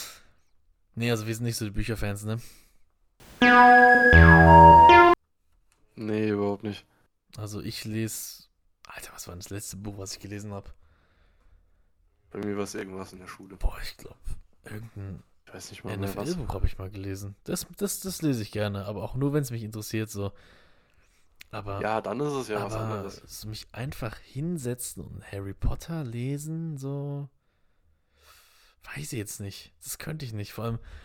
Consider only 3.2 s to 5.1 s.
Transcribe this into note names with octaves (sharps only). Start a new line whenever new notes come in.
B3 G#6
E2
A#5
F4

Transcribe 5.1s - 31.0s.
Nee, überhaupt nicht. Also ich lese. Alter, was war denn das letzte Buch, was ich gelesen habe? Bei mir war es irgendwas in der Schule. Boah, ich glaube, irgendein Ich weiß nicht mal. NFL-Buch habe ich mal gelesen. Das, das, das lese ich gerne, aber auch nur, wenn es mich interessiert, so. Aber, Ja, dann ist es ja was anderes. so mich einfach hinsetzen und Harry Potter lesen, so. Weiß ich jetzt nicht. Das könnte ich nicht. Vor allem